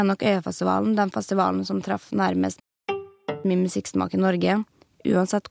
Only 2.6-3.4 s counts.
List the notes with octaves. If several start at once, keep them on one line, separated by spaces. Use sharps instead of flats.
G4
D3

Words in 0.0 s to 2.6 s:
nok Øyafestivalen den festivalen som treffer nærmest